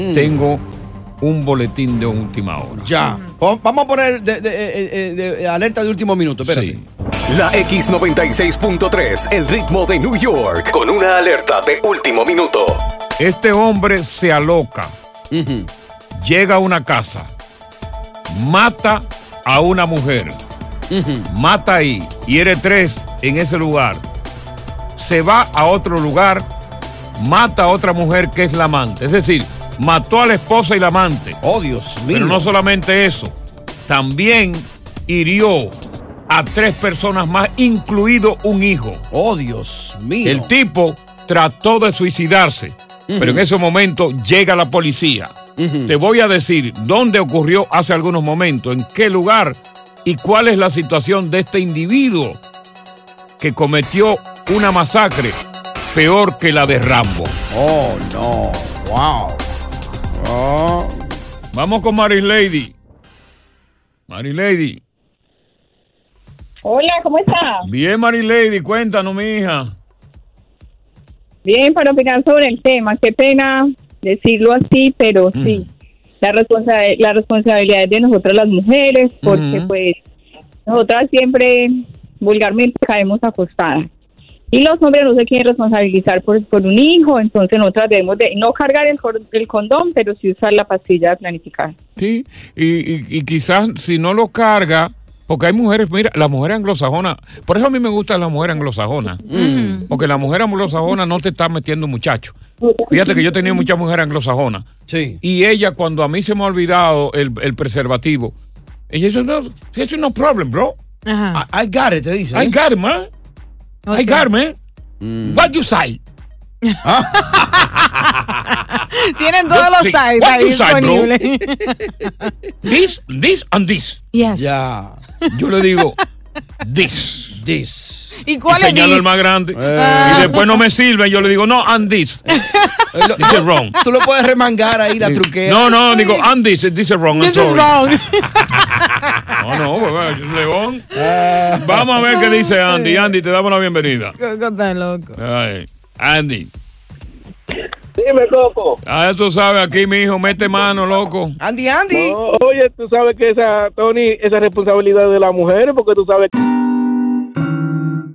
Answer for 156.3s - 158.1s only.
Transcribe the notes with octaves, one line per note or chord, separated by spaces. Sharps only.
B3 D4 G4 A#4
D#3 E3 C#4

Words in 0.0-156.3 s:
tengo un boletín de última hora. Ya. O- Vamos a poner de, de- eh, eh, de alerta de último minuto. Espérate. La X96.3, el ritmo de New York, con una alerta de último minuto. Este hombre se aloca, llega a una casa, mata a una mujer, mata ahí, hiere tres en ese lugar, se va a otro lugar, mata a otra mujer que es la amante. Es decir, mató a la esposa y la amante. Oh, Dios mío. Pero no solamente eso, también hirió a tres personas más, incluido un hijo. Oh, Dios mío. El tipo trató de suicidarse, pero en ese momento llega la policía. Te voy a decir dónde ocurrió hace algunos momentos, en qué lugar y cuál es la situación de este individuo que cometió una masacre peor que la de Rambo. Oh, no. Wow. Oh. Vamos con Mary Lady. Mary Lady. Hola, ¿cómo está? Bien, Mary Lady, cuéntanos, mi hija. Bien, para opinar sobre el tema. Qué pena decirlo así, pero sí. La, responsa- la responsabilidad es de nosotras las mujeres, porque Ujú. pues nosotras siempre vulgarmente caemos acostadas. Y los hombres no se quieren responsabilizar por, por un hijo, entonces nosotras debemos de no cargar el, el condón, pero sí usar la pastilla planificada. Sí, y, y- y quizás si no lo carga, porque hay mujeres, mira, la mujer anglosajona, por eso a mí me gusta la mujer anglosajona, porque la mujer anglosajona no te está metiendo muchacho. Fíjate que yo tenía mucha mujer anglosajona. Sí. Y ella, cuando a mí se me ha olvidado el, el preservativo, ella dice, no, eso no problem, bro. Ajá. I, I got it, te dice. I got it, man. O sea- got it, man. What you say? Tienen todos los sites What ahí you say, bro? disponibles. This, this and this. Yes. Ya. Yo le digo, this. This. ¿Y Y cuál es señalo el más grande. Eh. Y después no me sirve. Yo le digo, no, and this. This is wrong. Tú lo puedes remangar ahí, la truquea. No, no, digo, and this. This is wrong. I'm This is wrong. No, no, pues, León. Vamos a ver qué dice Andy. Andy, te damos la bienvenida. Coco está loco. Ay, Andy. Dime, Coco. Ah, tú sabes, aquí mi hijo mete mano, loco. Andy, Andy. No, oye, tú sabes que esa, Tony, esa responsabilidad de las mujeres, porque tú sabes